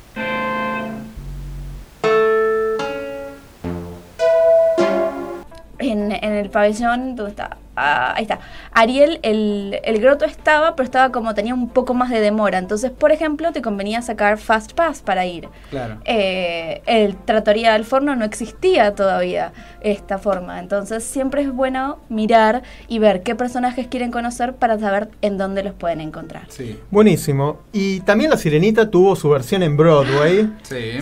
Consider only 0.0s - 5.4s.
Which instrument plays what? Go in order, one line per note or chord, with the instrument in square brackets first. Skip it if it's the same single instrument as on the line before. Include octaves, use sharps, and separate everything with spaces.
[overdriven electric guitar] A2 C#3 [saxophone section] D4 C5
[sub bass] F#1
[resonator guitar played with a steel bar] A3
C#4
[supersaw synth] F2
[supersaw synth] B4 [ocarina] E5
[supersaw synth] G3 C#4 F4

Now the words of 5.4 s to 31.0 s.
en, en el pabellón, ¿dónde está? Ah, ahí está. Ariel, el, el groto estaba, pero estaba como tenía un poco más de demora. Entonces, por ejemplo, te convenía sacar Fast Pass para ir. Claro. Eh, el Trattoria del Forno no existía todavía esta forma. Entonces, siempre es bueno mirar y ver qué personajes quieren conocer para saber en dónde los pueden encontrar. Sí. Buenísimo. Y también La Sirenita tuvo su versión en Broadway, Sí.